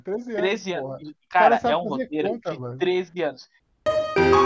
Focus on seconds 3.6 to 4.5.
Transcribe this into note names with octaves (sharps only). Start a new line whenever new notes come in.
D#5
F2 G4 D7
G#5 C#6 D#6